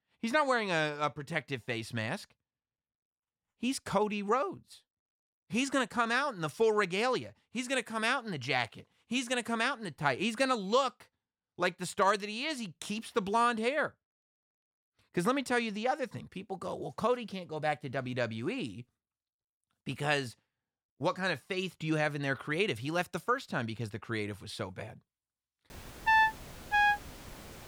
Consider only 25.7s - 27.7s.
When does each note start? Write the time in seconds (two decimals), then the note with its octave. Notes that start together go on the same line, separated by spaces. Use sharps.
26.07 A5
26.73 G#5